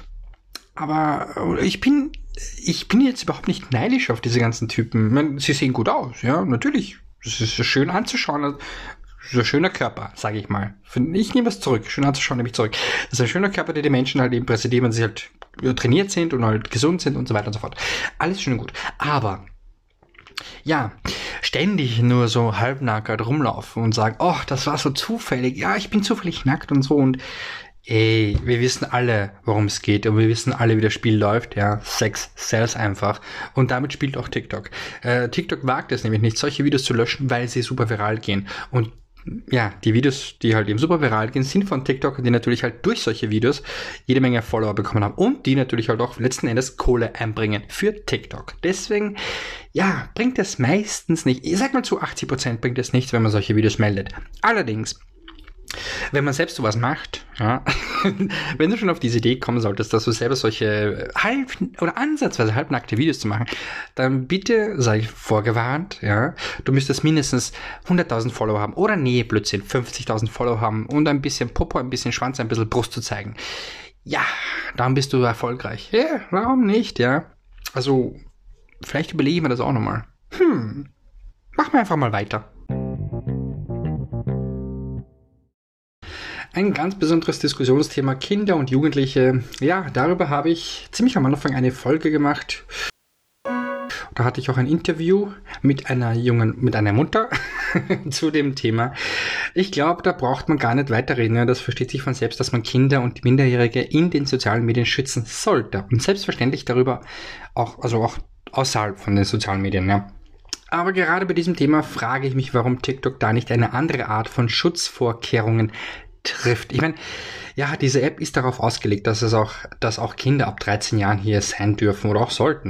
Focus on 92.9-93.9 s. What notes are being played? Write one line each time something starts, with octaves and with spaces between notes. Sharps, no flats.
B3 C#5